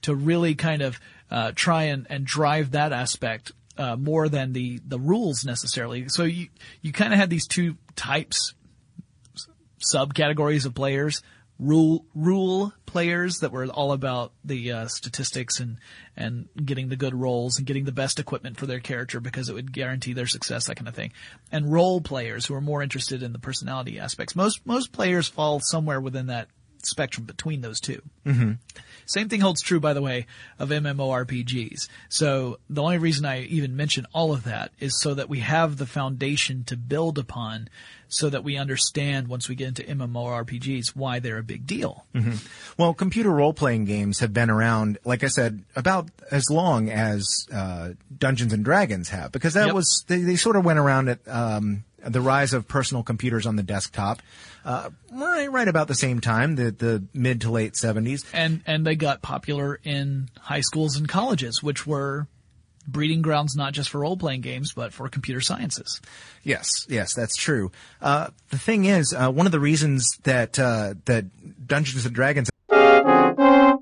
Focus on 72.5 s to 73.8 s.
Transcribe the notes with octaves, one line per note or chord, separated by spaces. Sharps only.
B3 C#4 G4 G#4 D#5 F5
D3 F3 C4 C#4 F#4 G#4
C4 C#4 C5